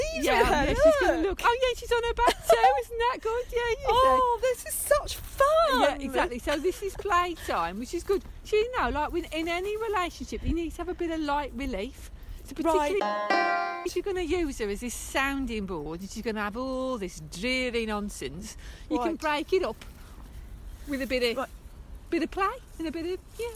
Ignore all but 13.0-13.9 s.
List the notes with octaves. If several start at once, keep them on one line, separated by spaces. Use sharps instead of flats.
G#3
F4 G4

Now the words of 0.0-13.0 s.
leaves Yeah, with her. yeah, she's gonna look. Oh yeah, she's on her back too. Isn't that good? Yeah, you Oh, this is such fun. Yeah, exactly. So this is playtime, which is good. So you know, like with, in any relationship, you need to have a bit of light relief. So particularly Right.